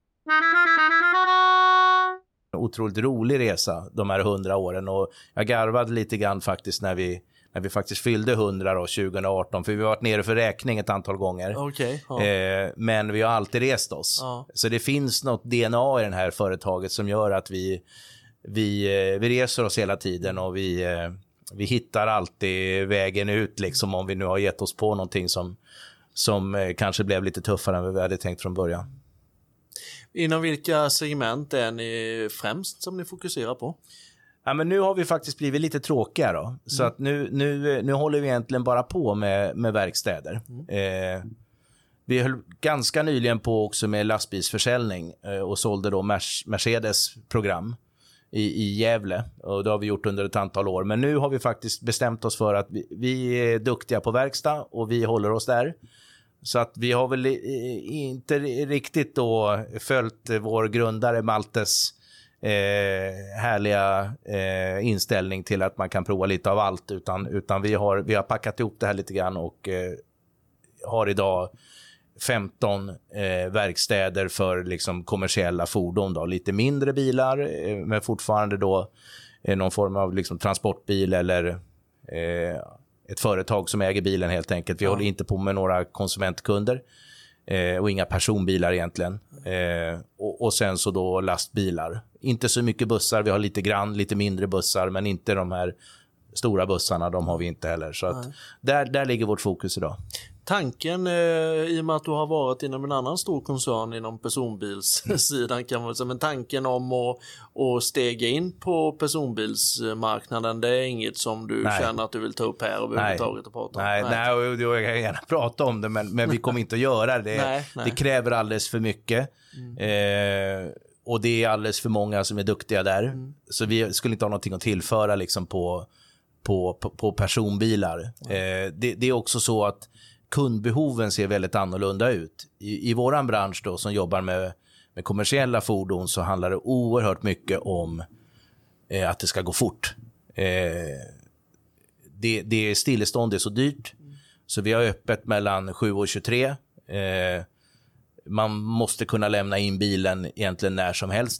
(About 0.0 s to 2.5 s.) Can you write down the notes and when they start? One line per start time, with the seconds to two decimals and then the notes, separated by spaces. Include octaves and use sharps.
0.29 D#4
0.41 E4
0.53 F4
0.66 E4
0.77 D#4
0.90 E4
1.01 F4
1.13 F#4
1.26 F#4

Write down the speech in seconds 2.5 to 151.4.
otroligt rolig resa de här hundra åren. Och jag garvade lite grann faktiskt när vi när vi faktiskt fyllde 100 då, 2018. För vi har varit nere för räkning ett antal gånger. Okay, ja. eh, men vi har alltid rest oss. Ja. Så det finns något DNA i det här företaget som gör att vi, vi, eh, vi reser oss hela tiden och vi, eh, vi hittar alltid vägen ut liksom om vi nu har gett oss på någonting som, som eh, kanske blev lite tuffare än vad vi hade tänkt från början. Inom vilka segment är ni främst som ni fokuserar på? Ja, men nu har vi faktiskt blivit lite tråkiga då. Så mm. att nu, nu, nu håller vi egentligen bara på med, med verkstäder. Mm. Eh, vi höll ganska nyligen på också med lastbilsförsäljning eh, och sålde då Mercedes program i, i Gävle. Och det har vi gjort under ett antal år. Men nu har vi faktiskt bestämt oss för att vi, vi är duktiga på verkstad och vi håller oss där. Så att vi har väl inte riktigt då följt vår grundare Maltes eh, härliga eh, inställning till att man kan prova lite av allt. Utan, utan vi, har, vi har packat ihop det här lite grann och eh, har idag 15 eh, verkstäder för liksom, kommersiella fordon. Då. Lite mindre bilar, eh, men fortfarande då eh, någon form av liksom, transportbil eller eh, ett företag som äger bilen helt enkelt. Vi ja. håller inte på med några konsumentkunder eh, och inga personbilar egentligen. Eh, och, och, sen så då lastbilar. Inte så mycket bussar, vi har lite grann, lite mindre bussar, men inte de här stora bussarna, de har vi inte heller. Så att där, där ligger vårt fokus idag. Tanken, eh, i och med att du har varit inom en annan stor koncern inom personbilssidan, kan man säga, men tanken om att, att stega in på personbilsmarknaden, det är inget som du nej. känner att du vill ta upp här överhuvudtaget och prata om? Nej, nej. nej jag kan gärna prata om det, men, men vi kommer inte att göra det. nej, nej. Det kräver alldeles för mycket. Mm. Eh, och det är alldeles för många som är duktiga där. Mm. Så vi skulle inte ha någonting att tillföra liksom på, på, på, på personbilar. Mm. Eh, det, det, är också så att kundbehoven ser väldigt annorlunda ut. I, i vår bransch då, som jobbar med, med kommersiella fordon så handlar det oerhört mycket om eh, att det ska gå fort. Eh, det, det är stillestånd, det är så dyrt. Så vi har öppet mellan 7 och 23. Eh, man måste kunna lämna in bilen egentligen när som helst.